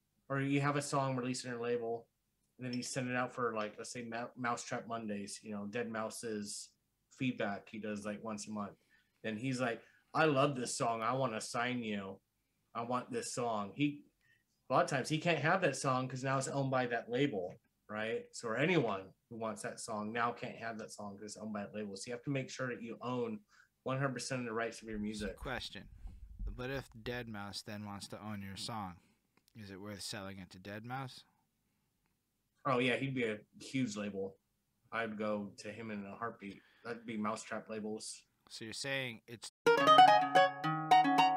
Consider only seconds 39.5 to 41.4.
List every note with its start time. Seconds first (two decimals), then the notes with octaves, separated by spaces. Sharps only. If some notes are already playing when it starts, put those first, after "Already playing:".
39.66 A#4
39.77 C#3 C#5
39.87 D#5
39.98 F#5
40.08 D#5 G#5
40.21 C#3
40.35 C#5 F#5
40.64 D#3
40.91 F#5 A#5
41.04 C#4
41.18 F#5 A#5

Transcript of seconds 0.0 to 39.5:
or you have a song released in your label and then you send it out for like let's say Mou- mousetrap mondays you know deadmau5's feedback he does like once a month. Then he's like i love this song. I want to sign you. I want this song. He a lot of times he can't have that song because now it's owned by that label right? So anyone who wants that song now can't have that song because it's owned by that label. So you have to make sure that you own 100% of the rights of your music. Question. What if deadmau5 then wants to own your song? Is it worth selling it to deadmau5? Oh yeah he'd be a huge label i'd go to him in a heartbeat that'd be mau5trap labels So you're saying it's